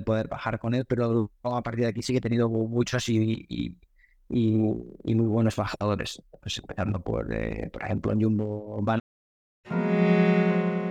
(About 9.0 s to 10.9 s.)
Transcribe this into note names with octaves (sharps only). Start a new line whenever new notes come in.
F3 F#3 G#3 A#3 B3
C5 F#5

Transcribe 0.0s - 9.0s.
poder bajar con él, pero a partir de aquí sí que he tenido muchos y, y, y, y muy buenos bajadores. Pues empezando por, por ejemplo, en Jumbo Van